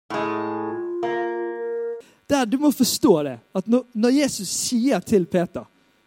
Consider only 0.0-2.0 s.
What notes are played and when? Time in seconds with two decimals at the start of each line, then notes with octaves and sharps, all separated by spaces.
0.10 A2 G#3
0.65 F4
1.03 A#3
1.57 A#4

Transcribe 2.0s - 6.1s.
der Du må forstå det. At når, Jesus sier til Peter